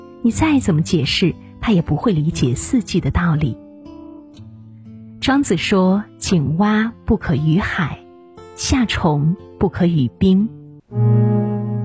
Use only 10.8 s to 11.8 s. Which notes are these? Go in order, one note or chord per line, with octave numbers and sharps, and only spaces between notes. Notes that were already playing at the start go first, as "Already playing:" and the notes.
A#2 G#3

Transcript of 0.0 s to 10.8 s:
你再怎么解释，他也不会理解四季的道理。”庄子说：“井蛙不可语海，夏虫不可语冰，